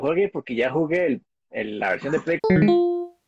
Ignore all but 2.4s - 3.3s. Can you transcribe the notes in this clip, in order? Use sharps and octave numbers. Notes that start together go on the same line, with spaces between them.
A4
F#3
D#3
G#3
F4